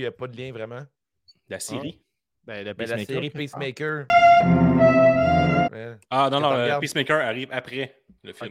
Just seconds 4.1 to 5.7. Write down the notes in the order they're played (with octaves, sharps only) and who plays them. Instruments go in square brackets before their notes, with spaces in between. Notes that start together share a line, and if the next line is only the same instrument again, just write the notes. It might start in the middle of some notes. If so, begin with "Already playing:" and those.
Already playing: [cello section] F5
E2 C3 F3
E5
E2 D3 F3 F5